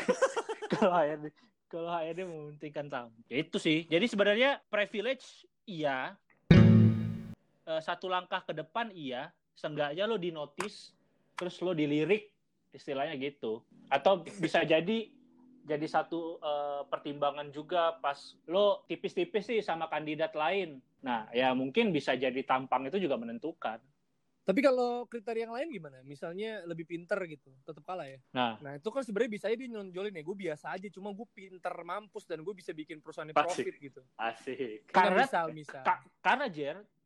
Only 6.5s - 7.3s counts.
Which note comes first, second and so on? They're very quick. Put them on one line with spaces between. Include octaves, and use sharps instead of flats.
E3 F#3 A2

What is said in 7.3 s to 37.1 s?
Eh, satu langkah ke depan iya, seenggaknya lo di notice terus lo dilirik istilahnya gitu. Atau bisa jadi jadi satu eh, pertimbangan juga pas lo tipis-tipis sih sama kandidat lain. Nah, ya mungkin bisa jadi tampang itu juga menentukan. Tapi kalau kriteria yang lain gimana? Misalnya lebih pinter gitu, tetap kalah ya. Nah, Nah itu kan sebenarnya bisa aja dia nonjolin ya. Gue biasa aja, cuma gue pinter mampus dan gue bisa bikin perusahaan Asik. profit gitu. Asik. Karena- misal misal Ka- karena Jer,